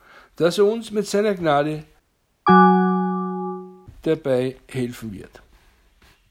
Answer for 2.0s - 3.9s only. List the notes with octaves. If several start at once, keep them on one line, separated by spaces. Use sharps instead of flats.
F#3 F#4 G#5 D6